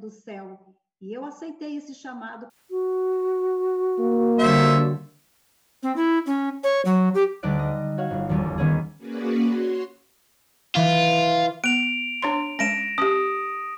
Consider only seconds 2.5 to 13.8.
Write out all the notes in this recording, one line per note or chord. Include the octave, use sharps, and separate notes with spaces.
F#4
A#3
D3 G3 C5 C#5 E5
C4
E4
C#4
C#5
F#3
G4
D2 G3 D#4 D5 F#6 D7
D#5
F#4 C#5 F5 F#5
G1
E1 D#2 G3 C#4
D#3 B3 C#4 G#4
A#3 C#4 F#4 G#4 B4 D5
F#4 C#5 C6
E3 F4
B3 D7 F7
D4 C#5 C6
G#3 C#4 A#6 D7 E7
C#4 G4 D#6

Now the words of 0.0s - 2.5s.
do céu. E eu aceitei esse chamado